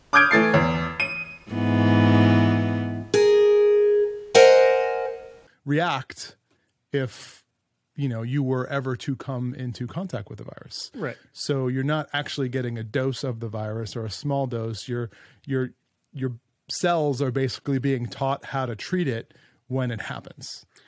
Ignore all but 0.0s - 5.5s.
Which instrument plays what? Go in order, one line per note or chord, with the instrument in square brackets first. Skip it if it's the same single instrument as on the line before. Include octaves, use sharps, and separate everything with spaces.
[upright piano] D6 D#6 F6 G6 G#6 D7
E3 A3 A6 C7
E2
D#7
[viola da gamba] G#2 E3 B3
[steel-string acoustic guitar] G#4 A#4
A#4 C5 D#5 F#5 G#5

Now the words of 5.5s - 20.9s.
react if you know you were ever to come into contact with the virus. Right. So you're not actually getting a dose of the virus or a small dose. Your your your cells are basically being taught how to treat it when it happens.